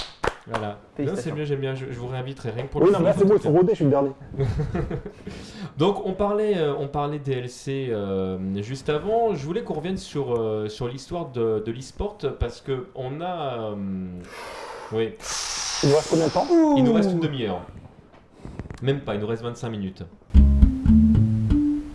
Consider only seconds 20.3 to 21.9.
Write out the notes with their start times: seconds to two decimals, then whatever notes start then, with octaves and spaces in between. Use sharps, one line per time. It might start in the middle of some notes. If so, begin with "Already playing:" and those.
20.34 C#2 G#3
20.62 C4
20.86 D#2 A3
21.15 A2
21.50 D4